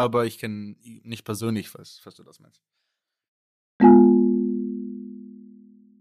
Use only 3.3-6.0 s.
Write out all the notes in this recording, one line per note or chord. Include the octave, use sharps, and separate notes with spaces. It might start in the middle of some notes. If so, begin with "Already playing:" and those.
G#3 B3 F4 G#5